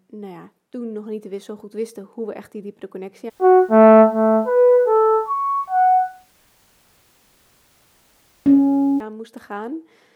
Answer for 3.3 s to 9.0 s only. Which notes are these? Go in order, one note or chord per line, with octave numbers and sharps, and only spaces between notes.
F#4
A3
A3
B4
A4
C#6
F#5
C#4